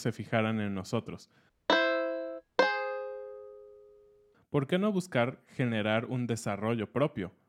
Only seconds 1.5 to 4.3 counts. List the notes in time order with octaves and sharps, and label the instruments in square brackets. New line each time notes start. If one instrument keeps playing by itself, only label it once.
[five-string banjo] E4 C5
G#4 C5